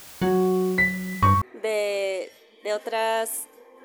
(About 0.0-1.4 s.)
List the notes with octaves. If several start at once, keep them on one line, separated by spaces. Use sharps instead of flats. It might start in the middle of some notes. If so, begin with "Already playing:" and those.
F#3 F#4
B6
G2 C#6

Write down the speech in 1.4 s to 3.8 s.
de, de, otras,